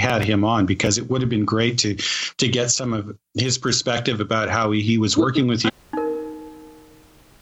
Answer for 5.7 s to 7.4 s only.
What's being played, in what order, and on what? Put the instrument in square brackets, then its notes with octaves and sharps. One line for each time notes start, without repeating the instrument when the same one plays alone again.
[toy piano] D#4 A#4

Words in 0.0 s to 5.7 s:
had him on, because it would have been great to to get some of his perspective about how he, he was working with you.